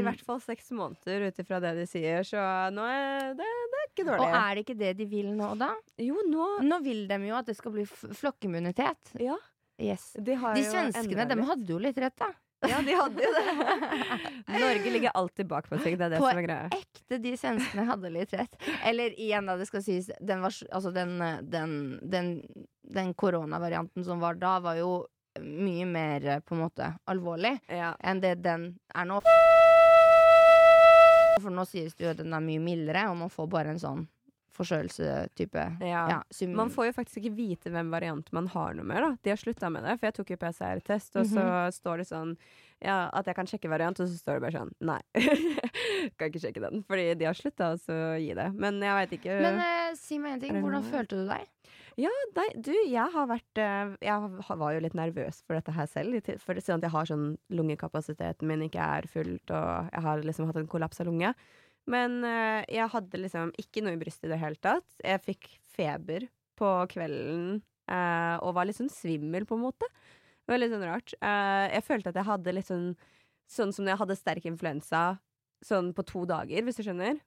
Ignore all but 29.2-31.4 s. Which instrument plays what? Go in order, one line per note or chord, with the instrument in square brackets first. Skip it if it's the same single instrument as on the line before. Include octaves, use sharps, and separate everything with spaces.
[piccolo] E5